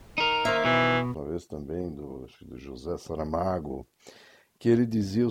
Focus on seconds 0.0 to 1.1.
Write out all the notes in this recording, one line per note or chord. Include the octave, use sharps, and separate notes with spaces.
D#4 A#4
D#3 A#3 C5 E5
B2 E3